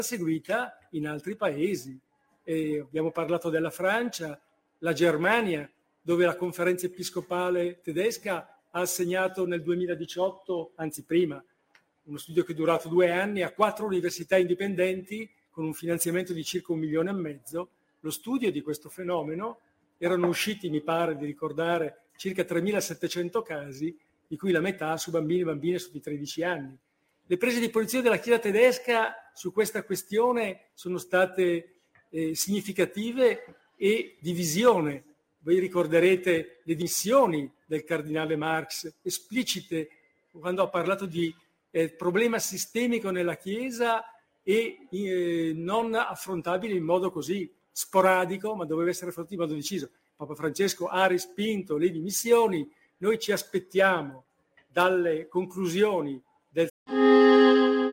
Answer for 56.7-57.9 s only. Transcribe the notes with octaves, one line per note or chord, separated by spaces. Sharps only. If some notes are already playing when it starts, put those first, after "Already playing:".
C4 G#4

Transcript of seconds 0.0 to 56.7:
seguita in altri paesi. E abbiamo parlato della Francia, la Germania, dove la conferenza episcopale tedesca ha assegnato nel 2018, anzi prima, uno studio che è durato due anni, a quattro università indipendenti con un finanziamento di circa un milione e mezzo, lo studio di questo fenomeno. Erano usciti, mi pare di ricordare, circa 3.700 casi, di cui la metà su bambini e bambine sotto i 13 anni. Le prese di posizione della Chiesa tedesca su questa questione sono state eh, significative e divisione. Voi ricorderete le dimissioni del cardinale Marx, esplicite quando ha parlato di eh, problema sistemico nella Chiesa e eh, non affrontabile in modo così sporadico, ma doveva essere affrontato in modo deciso. Papa Francesco ha respinto le dimissioni, noi ci aspettiamo dalle conclusioni del